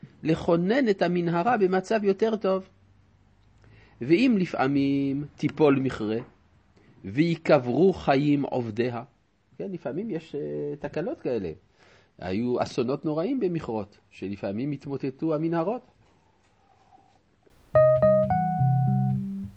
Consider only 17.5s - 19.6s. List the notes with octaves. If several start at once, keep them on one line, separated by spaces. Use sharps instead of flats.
C3 D#5
G3 D#5
E3 F#5
C3
G3